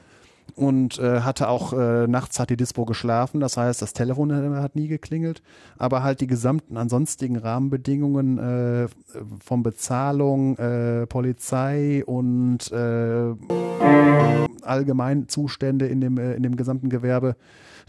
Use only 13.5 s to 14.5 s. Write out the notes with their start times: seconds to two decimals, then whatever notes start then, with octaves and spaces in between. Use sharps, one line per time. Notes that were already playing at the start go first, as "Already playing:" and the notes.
Already playing: F3 A#3
13.80 D3 F4
14.19 A#2